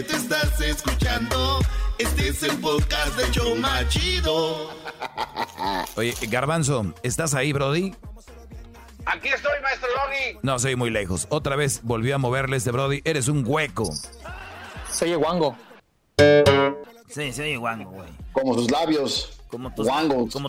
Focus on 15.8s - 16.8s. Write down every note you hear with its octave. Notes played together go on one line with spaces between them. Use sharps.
D3
C#3